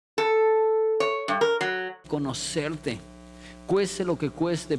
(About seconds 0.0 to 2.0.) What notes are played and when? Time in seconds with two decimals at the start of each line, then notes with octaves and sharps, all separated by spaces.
0.18 A4
1.00 C#5
1.28 G2
1.41 A#4
1.61 F#3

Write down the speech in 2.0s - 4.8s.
conocerte cueste lo que cueste,